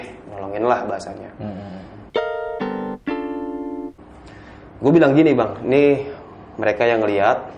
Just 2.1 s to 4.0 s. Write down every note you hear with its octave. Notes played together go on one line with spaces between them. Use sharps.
A4 A#4 D#5 F5
D3 G3 B3 C4 A4 A#4
C#4 D4 F4 A4